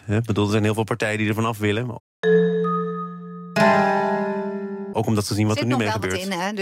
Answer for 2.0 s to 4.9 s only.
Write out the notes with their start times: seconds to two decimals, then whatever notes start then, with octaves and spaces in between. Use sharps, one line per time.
2.23 F3 A4
2.64 D#6
3.56 G3 G#3 E5 A5